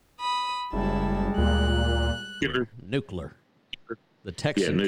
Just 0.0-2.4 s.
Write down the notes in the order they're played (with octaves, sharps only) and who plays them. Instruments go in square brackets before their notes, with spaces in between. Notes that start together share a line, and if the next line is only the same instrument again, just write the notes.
[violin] B5 D#6
[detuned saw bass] F#1 [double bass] G3 G#3 [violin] E4 A5
[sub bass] D2 [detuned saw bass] A#2 [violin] F#6